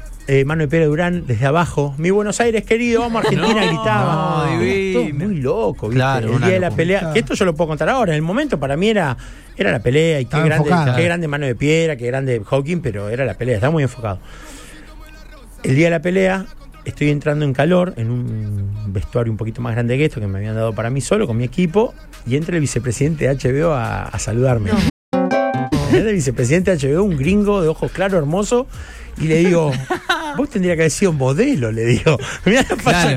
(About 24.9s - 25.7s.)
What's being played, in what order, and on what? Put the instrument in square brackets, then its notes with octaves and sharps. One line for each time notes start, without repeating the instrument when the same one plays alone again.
[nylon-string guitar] F#3 [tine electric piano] C4
[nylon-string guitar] C4 C#5 E5 [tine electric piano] G5
[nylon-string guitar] C3 B3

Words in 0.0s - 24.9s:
eh, mano de Pérez Durán, desde abajo. Mi Buenos Aires, querido, vamos a Argentina, No, gritaba. no, divino. Muy loco, viste. Claro, el día de la locura. pelea. Que esto yo lo puedo contar ahora. En el momento para mí era, era la pelea y qué Estaba grande, enfocada. qué grande mano de piedra, qué grande Hawking, pero era la pelea, estaba muy enfocado. El día de la pelea, estoy entrando en calor, en un vestuario un poquito más grande que esto, que me habían dado para mí solo, con mi equipo, y entra el vicepresidente de HBO a, a saludarme.